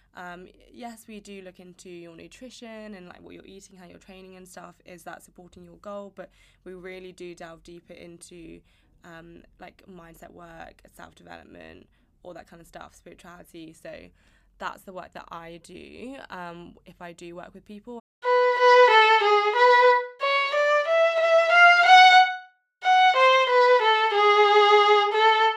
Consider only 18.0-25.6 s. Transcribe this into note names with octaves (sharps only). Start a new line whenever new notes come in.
B4
B4
A4
G#4
B4
C#5
D5
E5
E5
F5
F#5
F#5
C5
B4
A4
G#4
A4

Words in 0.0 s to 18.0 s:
Um, yes, we do look into your nutrition and like what you're eating, how you're training and stuff. Is that supporting your goal? But we really do delve deeper into um, like mindset work, self development all that kind of stuff, spirituality. So that's the work that I do um, if I do work with people.